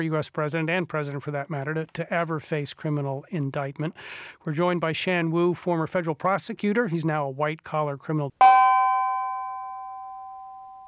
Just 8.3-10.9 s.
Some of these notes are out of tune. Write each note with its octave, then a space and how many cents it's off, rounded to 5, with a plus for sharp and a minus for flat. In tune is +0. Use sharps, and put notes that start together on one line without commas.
G5 -30 C6 -40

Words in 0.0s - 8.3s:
U.S. president and president for that matter, to, to ever face criminal indictment. We're joined by Shan Wu, former federal prosecutor. He's now a white collar criminal